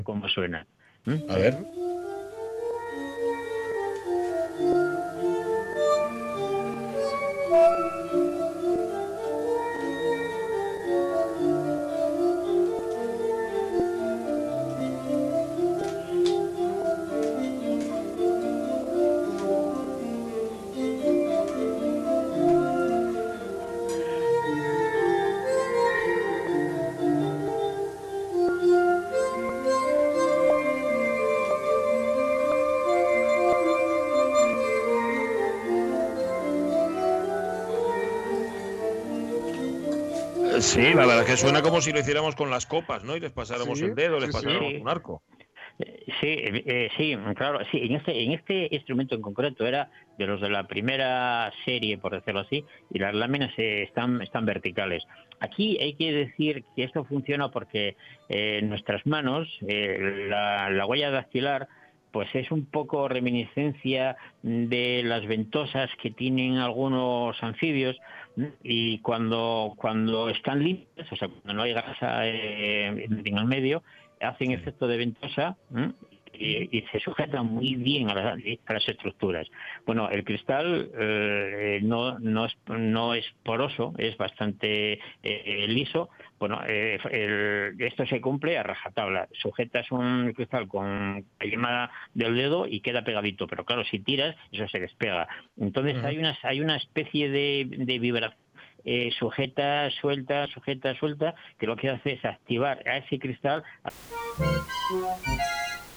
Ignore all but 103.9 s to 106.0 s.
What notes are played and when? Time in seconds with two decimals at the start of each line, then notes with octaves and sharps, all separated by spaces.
104.10 A#4 D6
104.37 D2 E3 C5 C6 F6 C#7
104.67 B5 C6 G6
104.89 F#3 F#4
105.23 G1 D2 C3 A#5 F#6 D7
105.37 F5 G#5 F6 B6 C7